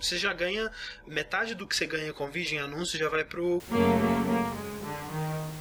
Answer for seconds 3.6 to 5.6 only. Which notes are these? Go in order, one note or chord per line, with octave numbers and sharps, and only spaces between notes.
F#2 C#3 F#3 A3 A#3
A#3
A#3
G#3
D3
D#3